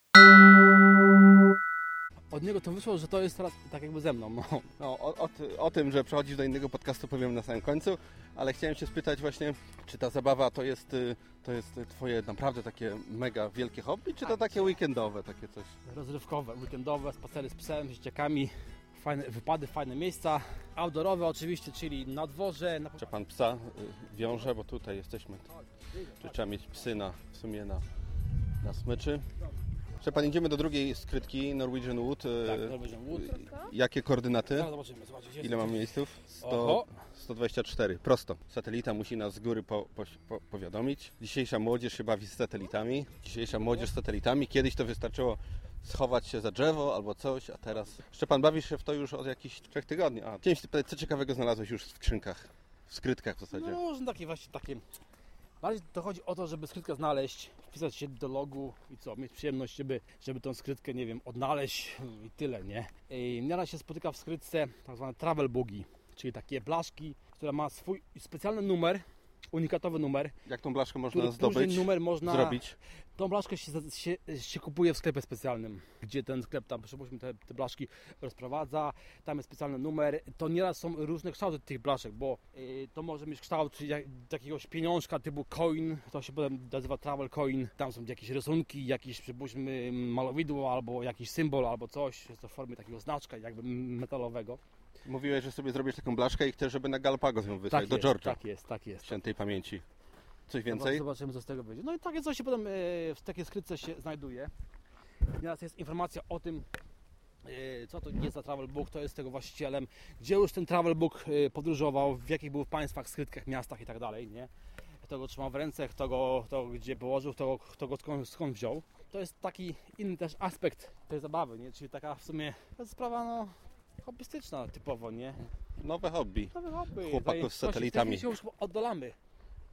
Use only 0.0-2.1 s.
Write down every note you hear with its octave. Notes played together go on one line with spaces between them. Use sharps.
G3 E6 F#6 B6